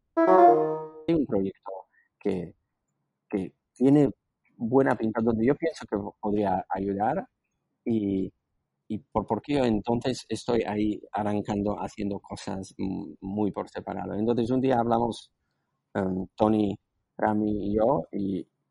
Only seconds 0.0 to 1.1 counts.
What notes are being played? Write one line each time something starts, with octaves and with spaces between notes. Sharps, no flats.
E4
F#3
F4
D#3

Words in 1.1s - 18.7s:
hay un proyecto que, que tiene buena pinta, donde yo pienso que podría ayudar y, y por, por qué entonces estoy ahí arrancando, haciendo cosas muy por separado. Entonces un día hablamos, um, Tony Rami y yo, y,